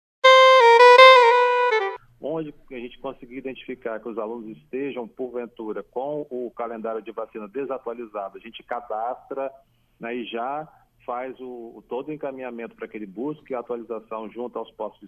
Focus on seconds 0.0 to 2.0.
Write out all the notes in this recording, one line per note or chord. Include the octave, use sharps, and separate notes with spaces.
C5
A#4
B4
C5
B4
A#4
B4
A4
G4